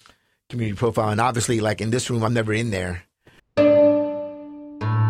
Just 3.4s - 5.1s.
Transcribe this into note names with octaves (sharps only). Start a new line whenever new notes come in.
D4
A2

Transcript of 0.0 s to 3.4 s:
community profile. And obviously, like in this room, I'm never in there,